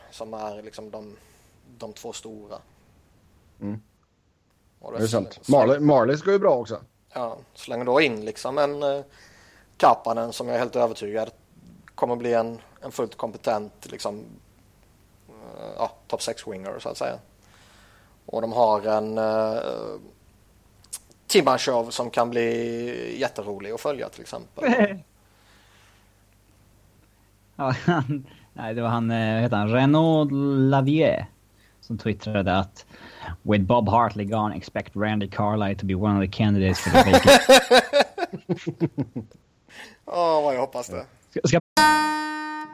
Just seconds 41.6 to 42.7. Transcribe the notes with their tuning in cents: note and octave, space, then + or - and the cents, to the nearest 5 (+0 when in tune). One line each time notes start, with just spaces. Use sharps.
D#4 -30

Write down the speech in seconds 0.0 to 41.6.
som är liksom de, de två stora. Mm. Och Det är sant. Marley, Marley ska ju bra också. Ja, slänger då in liksom en eh, Kapanen som jag är helt övertygad kommer bli en, en fullt kompetent liksom, eh, ja, top 6-winger så att säga. Och de har en eh, Timashov som kan bli jätterolig att följa till exempel. ja, han, nej, det var han, eh, vad heter han, Renaud Lavier som twittrade att With Bob Hartley gone expect Randy Carlyle to be one of the candidates for the vacant. Ja, vad jag hoppas det. Ska, ska